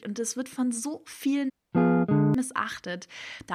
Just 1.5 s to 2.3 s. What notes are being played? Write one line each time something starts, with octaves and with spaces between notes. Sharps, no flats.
F3 B3 F4 G#4
D3 G#3